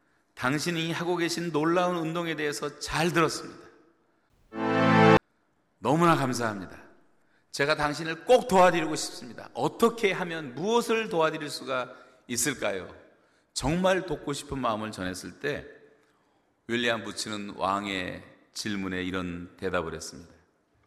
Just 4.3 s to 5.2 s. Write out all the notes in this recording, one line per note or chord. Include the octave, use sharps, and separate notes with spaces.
A2 E3 A3 C4 A4